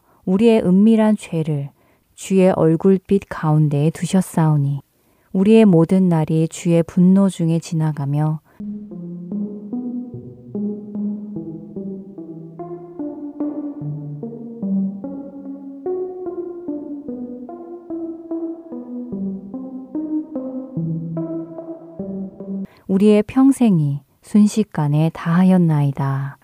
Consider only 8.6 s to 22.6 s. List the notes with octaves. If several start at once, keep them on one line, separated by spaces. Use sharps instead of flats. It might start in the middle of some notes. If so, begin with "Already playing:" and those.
Already playing: G#3
F3
G#3
B3
B2
G#3
G#3
E3
G3
E3
F4
D4
D4
D3
A#3
G3
C#4
C#4
F#4
F4
D4
B3
F4
E4
E4
B3
G3
C4
D#4
C4
E3
E4
E4
G3
G3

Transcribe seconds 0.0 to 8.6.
우리의 은밀한 죄를 주의 얼굴빛 가운데에 두셨사오니 우리의 모든 날이 주의 분노 중에 지나가며